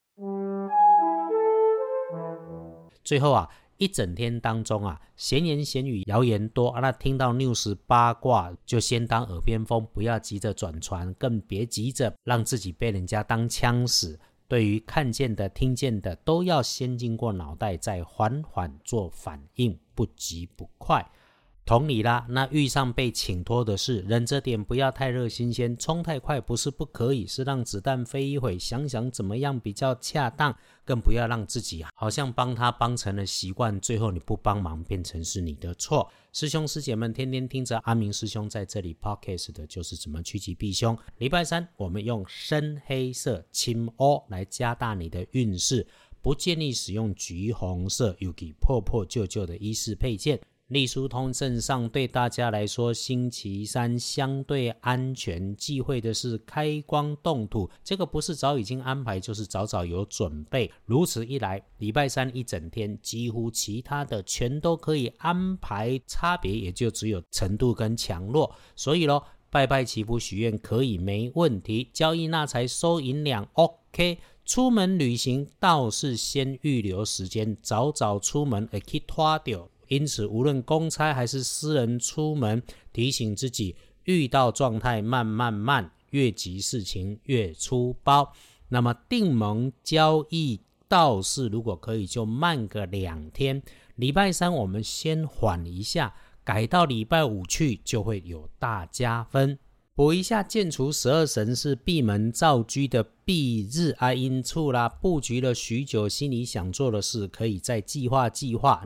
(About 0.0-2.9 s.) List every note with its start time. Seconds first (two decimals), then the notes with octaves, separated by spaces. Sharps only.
0.20 G3
0.68 G#5
0.99 E4
1.30 A4
1.78 C5
2.10 E3
2.45 E2